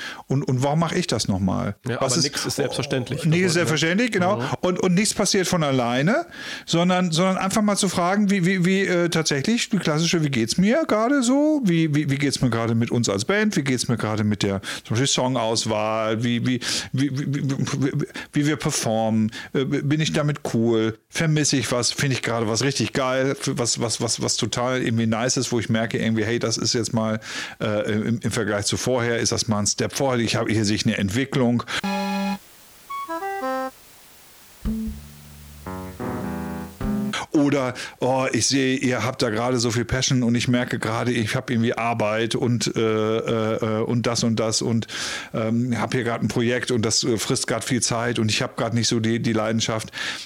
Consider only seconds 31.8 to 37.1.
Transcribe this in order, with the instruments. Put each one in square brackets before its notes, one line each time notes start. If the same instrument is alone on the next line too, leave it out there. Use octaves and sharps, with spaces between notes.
[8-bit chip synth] G3 G#5
[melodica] C#6
E4
G4
C4
[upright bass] A3
D2
[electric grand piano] F#2
F2 G#2 B2
E2 G3
[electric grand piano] C3 [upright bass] F#3 G#3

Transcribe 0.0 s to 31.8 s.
Und, und warum mache ich das nochmal? Ja, Was aber nichts ist selbstverständlich. Nichts ist selbstverständlich, genau. Mhm. Und, und nichts passiert von alleine, sondern, sondern einfach mal zu fragen, wie, wie, wie äh, tatsächlich, die klassische, wie geht's mir gerade so? Wie, wie, wie geht's mir gerade mit uns als Band? Wie geht's mir gerade mit der zum Beispiel Songauswahl? Wie, wie, wie, wie, wie, wie wir performen? Äh, bin ich damit cool, vermisse ich was, finde ich gerade was richtig geil, was, was, was, was total irgendwie nice ist, wo ich merke irgendwie, hey, das ist jetzt mal äh, im, im, Vergleich zu vorher, ist das mal ein Step vorher, ich habe hier sich eine Entwicklung